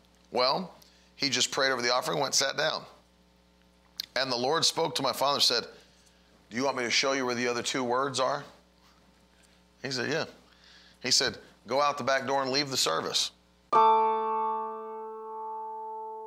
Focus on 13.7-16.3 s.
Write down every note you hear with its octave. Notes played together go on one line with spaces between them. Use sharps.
A3 D6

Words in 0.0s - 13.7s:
Well, he just prayed over the offering, went, sat down. And the Lord spoke to my father, said, Do you want me to show you where the other two words are? He said, Yeah. He said, Go out the back door and leave the service.